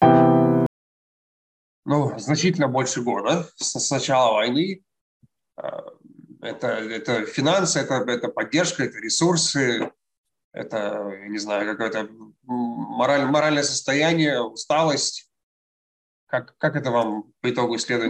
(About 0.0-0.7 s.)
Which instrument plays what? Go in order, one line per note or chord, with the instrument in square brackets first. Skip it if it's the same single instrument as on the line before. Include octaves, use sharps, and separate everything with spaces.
[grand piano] C3 E3 B3 G5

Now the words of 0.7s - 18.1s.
ну, значительно больше года с, начала войны. Э, это, это финансы, это, это поддержка, это ресурсы, это, я не знаю, какое-то мораль, моральное состояние, усталость. Как, как это вам по итогу исследования?